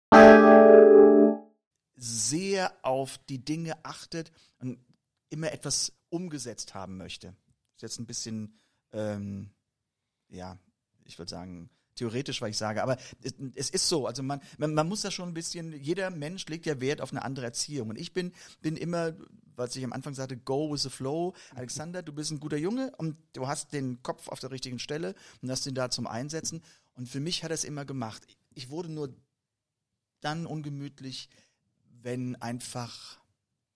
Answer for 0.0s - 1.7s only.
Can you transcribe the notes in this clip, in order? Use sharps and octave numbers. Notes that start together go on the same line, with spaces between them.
A3 D4 G4 G#4 E5 G#5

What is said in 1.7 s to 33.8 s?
sehr auf die Dinge achtet und immer etwas umgesetzt haben möchte. Ist jetzt ein bisschen, ähm, ja, ich würde sagen, theoretisch, was ich sage, aber es, ist so, also man, man, man muss da schon ein bisschen, jeder Mensch legt ja Wert auf eine andere Erziehung und ich bin, bin immer, was ich am Anfang sagte, go with the flow. Alexander, du bist ein guter Junge und du hast den Kopf auf der richtigen Stelle und hast ihn da zum Einsetzen und für mich hat er es immer gemacht. Ich wurde nur dann ungemütlich, wenn einfach